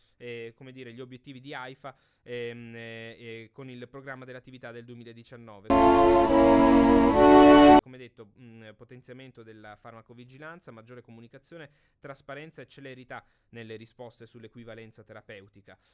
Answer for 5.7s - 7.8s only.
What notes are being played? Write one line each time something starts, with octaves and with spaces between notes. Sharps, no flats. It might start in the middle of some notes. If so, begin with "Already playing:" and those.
Already playing: A3 C#4 F4
A#3 C#4 E4
A3 D4 F#4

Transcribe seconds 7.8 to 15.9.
Come detto, mh, potenziamento della farmacovigilanza, maggiore comunicazione, trasparenza e celerità nelle risposte sull'equivalenza terapeutica.